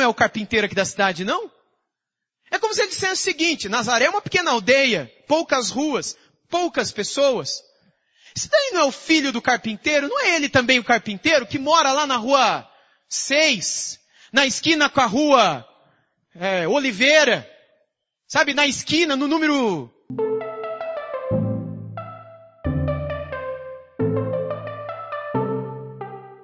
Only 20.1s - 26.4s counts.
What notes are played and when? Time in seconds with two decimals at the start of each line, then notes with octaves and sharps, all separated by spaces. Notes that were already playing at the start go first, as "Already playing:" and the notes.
Already playing: C3 A3 C4
20.19 A4
20.41 E5
20.63 E5
20.81 E5
20.97 D5
21.14 C5
21.31 A2 E3 G3 C4
21.97 E5
22.64 E2 D3 C4 D5
22.88 D5
23.10 D5
23.32 C5
23.99 A2 E3 C4 A4
24.16 C5
24.33 D5
24.50 D5
24.67 D5
24.89 E5
25.12 D5
25.34 C3 G3 C4 A4
26.01 G4